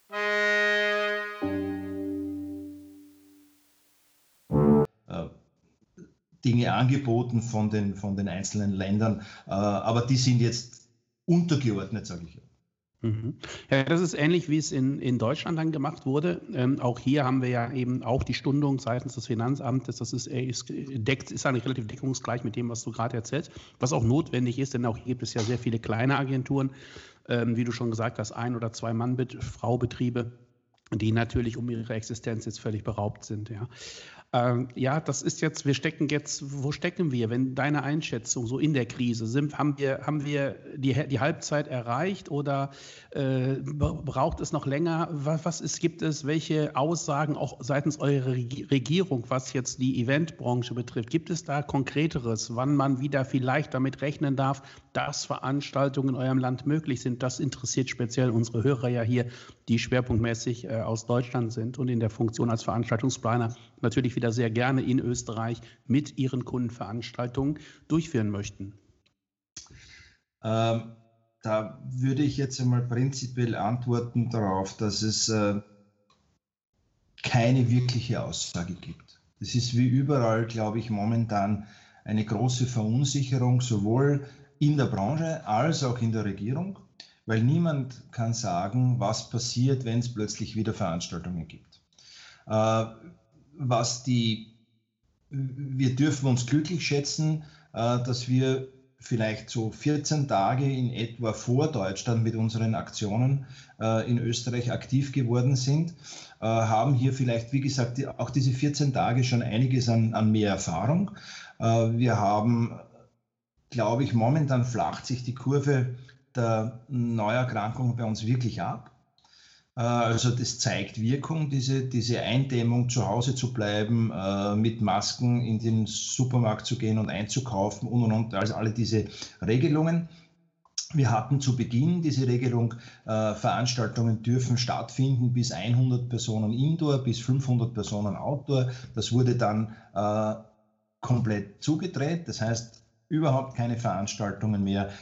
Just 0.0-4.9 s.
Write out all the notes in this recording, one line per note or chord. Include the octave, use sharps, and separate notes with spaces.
G#3 D#5
F#2 D4 G4
D2